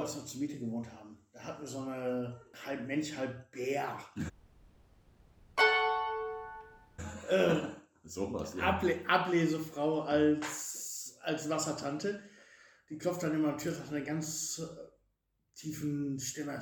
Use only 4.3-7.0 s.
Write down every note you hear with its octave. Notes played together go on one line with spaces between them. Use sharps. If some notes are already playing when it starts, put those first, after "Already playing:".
A4 F#5 C#6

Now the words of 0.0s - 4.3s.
als wir zur Miete gewohnt haben, da hatten wir so eine halb Mensch, halb Bär